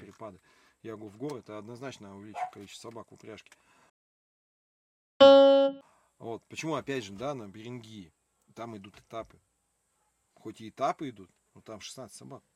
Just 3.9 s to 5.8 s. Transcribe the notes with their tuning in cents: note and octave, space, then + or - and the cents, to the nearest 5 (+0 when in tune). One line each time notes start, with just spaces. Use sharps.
C#4 -15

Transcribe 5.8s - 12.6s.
Вот. Почему, опять же, да, на Берингии, там идут этапы. Хоть и этапы идут, но там 16 собак.